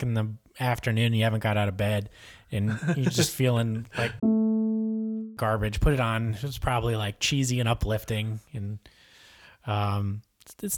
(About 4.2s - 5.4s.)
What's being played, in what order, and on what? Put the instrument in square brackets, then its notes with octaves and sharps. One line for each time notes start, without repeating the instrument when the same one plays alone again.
[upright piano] A3